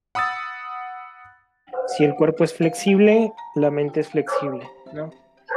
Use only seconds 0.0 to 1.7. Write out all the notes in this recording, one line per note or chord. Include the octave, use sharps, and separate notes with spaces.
F#5 B5 D#6 E6 A6